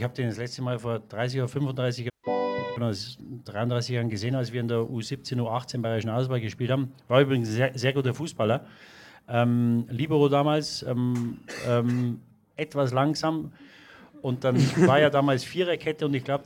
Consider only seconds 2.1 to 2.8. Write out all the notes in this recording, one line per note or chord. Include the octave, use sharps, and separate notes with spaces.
G3 B3 D4 G4 B4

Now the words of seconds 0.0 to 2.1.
habe den das letzte Mal vor 30 oder 35